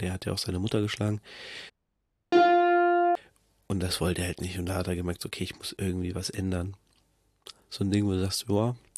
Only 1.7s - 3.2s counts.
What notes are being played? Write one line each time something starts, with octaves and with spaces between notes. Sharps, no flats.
F4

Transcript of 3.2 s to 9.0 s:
Und das wollte er halt nicht. Und da hat er gemerkt, okay, ich muss irgendwie was ändern. So ein Ding, wo du sagst, ja,